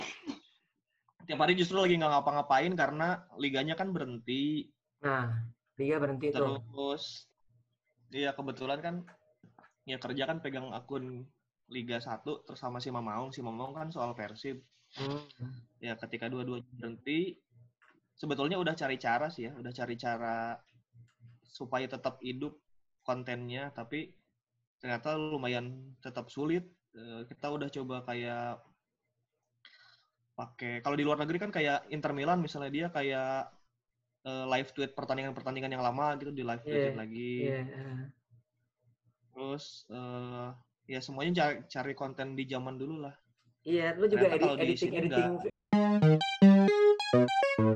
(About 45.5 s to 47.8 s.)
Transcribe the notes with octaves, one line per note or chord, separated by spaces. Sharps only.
G#3
D#3
G5
G3
G#4
G#5
B2
G5
C#5
A2